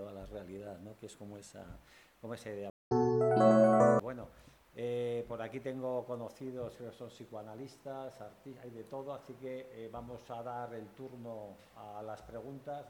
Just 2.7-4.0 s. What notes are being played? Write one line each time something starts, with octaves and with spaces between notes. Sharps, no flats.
B2 F#4 A4
E5
F#5
A3 E4 C#5 E5
C#5 E5
F#5
E5
B2 B4 D5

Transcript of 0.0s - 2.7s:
va la realidad, ¿no? que es como esa, como esa idea.